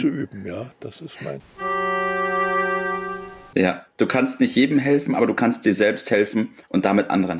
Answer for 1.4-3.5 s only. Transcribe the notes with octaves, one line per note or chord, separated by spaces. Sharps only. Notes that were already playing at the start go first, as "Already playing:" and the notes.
F#3 G4